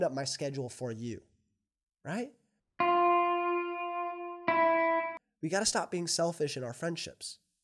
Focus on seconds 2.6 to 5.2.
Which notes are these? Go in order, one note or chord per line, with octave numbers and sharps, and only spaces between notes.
F4
E4